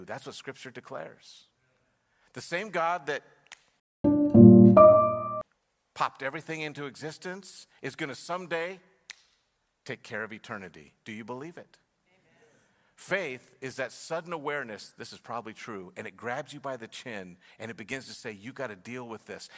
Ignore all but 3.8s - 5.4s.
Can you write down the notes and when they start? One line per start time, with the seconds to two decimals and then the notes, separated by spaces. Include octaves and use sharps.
4.04 D4
4.34 G2 A#2
4.77 D#5 D6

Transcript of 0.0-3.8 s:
That's what Scripture declares. The same God that